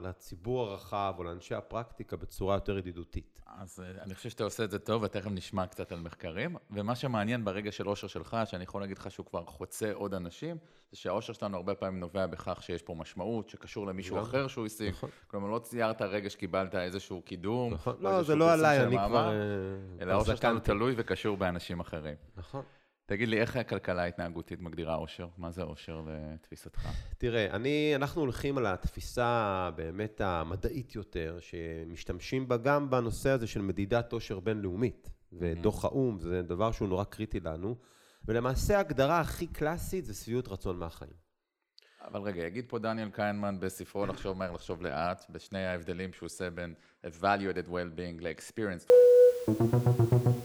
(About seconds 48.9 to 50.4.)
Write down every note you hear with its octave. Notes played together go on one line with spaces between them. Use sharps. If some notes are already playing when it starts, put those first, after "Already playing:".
Already playing: B4
A2
A#2
B2
B2
A#2
B2
B2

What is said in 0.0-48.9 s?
לציבור הרחב או לאנשי הפרקטיקה בצורה יותר ידידותית. אז אה, אני חושב שאתה עושה את זה טוב, ותכף נשמע קצת על מחקרים. ומה שמעניין ברגע של אושר שלך, שאני יכול להגיד לך שהוא כבר חוצה עוד אנשים, זה שהאושר שלנו הרבה פעמים נובע בכך שיש פה משמעות, שקשור למישהו נכון, אחר שהוא השיג. נכון. כלומר, לא ציירת רגע שקיבלת איזשהו קידום, נכון. לא, זה לא עליי, אני כבר... אלא האושר שלנו תלוי וקשור באנשים אחרים. נכון. תגיד לי, איך הכלכלה ההתנהגותית מגדירה אושר? מה זה אושר לתפיסתך? תראה, אני, אנחנו הולכים על התפיסה באמת המדעית יותר, שמשתמשים בה גם בנושא הזה של מדידת אושר בינלאומית, ודוח האו"ם, זה דבר שהוא נורא קריטי לנו, ולמעשה ההגדרה הכי קלאסית זה שביעות רצון מהחיים. אבל רגע, יגיד פה דניאל קיינמן בספרו לחשוב מהר, לחשוב לאט, בשני ההבדלים שהוא עושה בין evaluated well-being ל-experienced